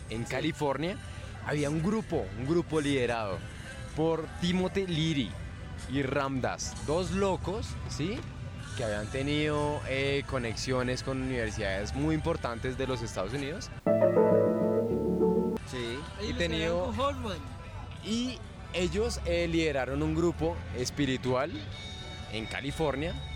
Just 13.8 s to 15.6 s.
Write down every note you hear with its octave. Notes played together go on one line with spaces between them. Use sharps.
A2 D5 E5
F3 C#5 D#5
A2 A4 B4
A2 A4
A2
A2
A#3
D2
F#3
F#3 A4
A#3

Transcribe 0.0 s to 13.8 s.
En California, había un grupo, un grupo liderado por Timothy Leary y Ramdas, dos locos, ¿sí? Que habían tenido eh, conexiones con universidades muy importantes de los Estados Unidos.